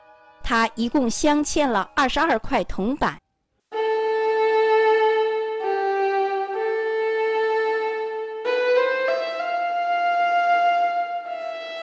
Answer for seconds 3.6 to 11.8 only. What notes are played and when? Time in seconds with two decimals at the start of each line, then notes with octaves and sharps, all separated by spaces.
3.74 A4
5.62 G4
6.56 A4
8.45 B4
8.76 C5
9.08 E5
9.39 F5
11.28 E5